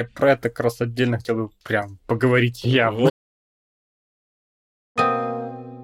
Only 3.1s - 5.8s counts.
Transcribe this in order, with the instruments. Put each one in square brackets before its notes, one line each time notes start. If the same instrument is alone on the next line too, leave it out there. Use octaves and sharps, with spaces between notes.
[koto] B2 C4 [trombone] A#3 [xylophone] D#6 D#7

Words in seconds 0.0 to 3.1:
Я про это как раз отдельно хотел бы прям поговорить явно.